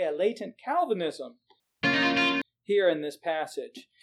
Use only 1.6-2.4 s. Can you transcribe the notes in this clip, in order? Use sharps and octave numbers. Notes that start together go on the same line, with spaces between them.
A#3 C#4 F4
D#4
F4
F4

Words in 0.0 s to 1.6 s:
a latent Calvinism